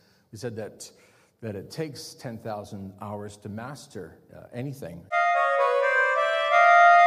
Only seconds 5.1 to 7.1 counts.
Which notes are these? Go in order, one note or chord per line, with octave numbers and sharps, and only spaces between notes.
D#5 F5
C#5 D#5
B4 C#5
C5 D5
D5 E5
D#5 F5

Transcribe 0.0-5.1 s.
We said that, that it takes 10,000 hours to master uh, anything.